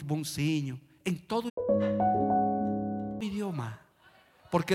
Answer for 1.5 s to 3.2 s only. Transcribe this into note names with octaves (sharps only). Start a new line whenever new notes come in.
B4
G#2 C#5
F#5
G#3
C#4
F#5
G#2